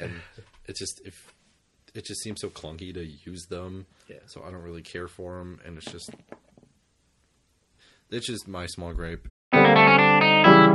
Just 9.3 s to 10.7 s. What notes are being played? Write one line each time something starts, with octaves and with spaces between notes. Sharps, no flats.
D3 G3 B3 C4
A#3
A3
C#4
D4
D#4
C#3 E3 G3 E4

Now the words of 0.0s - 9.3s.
And it just if it just seems so clunky to use them. Yeah. So I don't really care for them, and it's just it's just my small gripe.